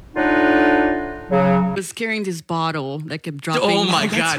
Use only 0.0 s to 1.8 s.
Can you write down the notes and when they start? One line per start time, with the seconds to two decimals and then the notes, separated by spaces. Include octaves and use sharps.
0.16 A2 D3 D4 D#4 F4 F#5
1.31 C#3 F#3